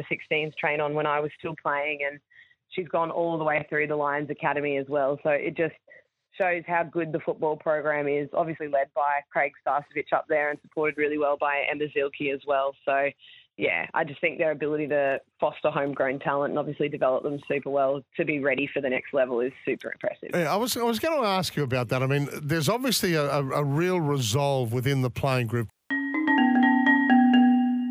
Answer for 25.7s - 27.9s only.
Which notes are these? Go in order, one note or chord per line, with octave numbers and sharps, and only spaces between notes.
C#4
D#4
C#4
B3
B3
C#4
C#4
B3
B3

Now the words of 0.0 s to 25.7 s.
16s train on when I was still playing, and she's gone all the way through the Lions Academy as well. So it just shows how good the football program is. Obviously led by Craig Starcevich up there and supported really well by Emma Zilke as well. So yeah, I just think their ability to foster homegrown talent and obviously develop them super well to be ready for the next level is super impressive. Yeah, I was I was going to ask you about that. I mean, there's obviously a, a, a real resolve within the playing group